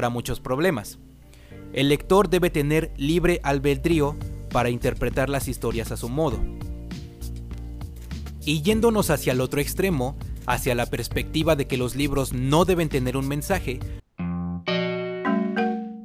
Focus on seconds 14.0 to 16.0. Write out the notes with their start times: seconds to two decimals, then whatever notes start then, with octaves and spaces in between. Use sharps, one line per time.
14.19 F2
14.68 F3 F#4 D#5
15.25 G3 A3 C#4
15.57 A3 A#4 F#5